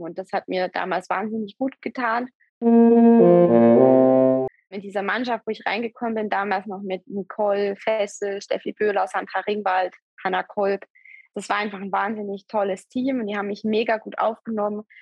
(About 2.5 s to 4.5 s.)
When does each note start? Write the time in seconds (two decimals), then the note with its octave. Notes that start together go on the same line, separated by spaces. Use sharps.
2.62 A#3
2.91 A#3
3.20 F3
3.49 A#2
3.77 C3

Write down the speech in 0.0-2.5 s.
Und das hat mir damals wahnsinnig gut getan